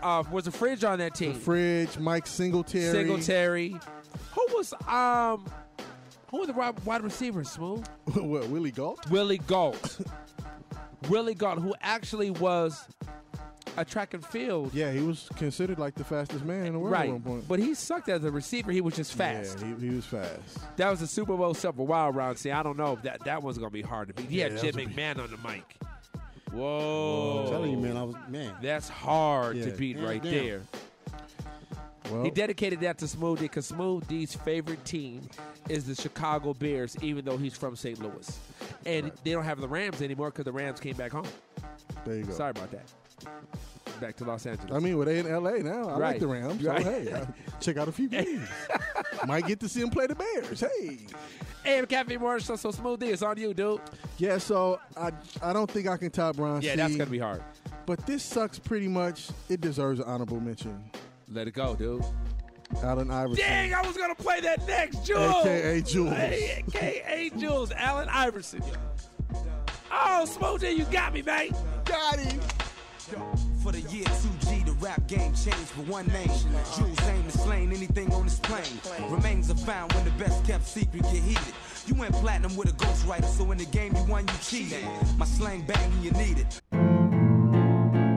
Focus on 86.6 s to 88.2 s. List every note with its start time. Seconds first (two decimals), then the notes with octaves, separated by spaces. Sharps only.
86.72 G2 E3 F3 A3
87.12 G2 A#2 E3 A3
87.53 A2 F3 A3 C#4
87.93 A2 F3 A3 C#4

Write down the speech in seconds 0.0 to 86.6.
Uh, was the Fridge on that team? The Fridge, Mike Singletary. Singletary. Who was um? Who were the wide wide receivers? Smooth. what? Willie Gault. Willie Gault. Willie Gault, who actually was a track and field. Yeah, he was considered like the fastest man in the world at one point. but he sucked as a receiver. He was just fast. Yeah, he, he was fast. That was the Super Bowl shuffle wild round. See, I don't know if that that one's gonna be hard to beat. He Yeah, had Jim was a- McMahon on the mic. Whoa, I'm telling you, man, I was man. That's hard Yeah, to beat hands right down. there. Well, he dedicated that to Smoothie because Smooth D's favorite team is the Chicago Bears, even though he's from St. Louis. And they don't have the Rams anymore because the Rams came back home. There you go. Sorry about that. Back to Los Angeles. I mean, well, they in L.A. now. I Right. like the Rams. So, Right. hey, uh, check out a few games. Might get to see them play the Bears. Hey. Caffeine Morning Show, so Smooth D, it's on you, dude. Yeah, so I I don't think I can top Ron Yeah, C, that's gonna be hard. But this sucks pretty much. It deserves an honorable mention. Let it go, dude. Allen Iverson. Dang, I was gonna play that next, Jewelz. AKA Jewelz. AKA Jewelz, Allen Iverson. Oh, Smooth D, you got me, mate. Got him. For the year 2G, the rap game changed for one name. Jewelz aim to slain anything on this plane. Remains are found when the best kept secret get heated. You went platinum with a ghostwriter, so in the game you won, you cheated. My slang bang when you need it.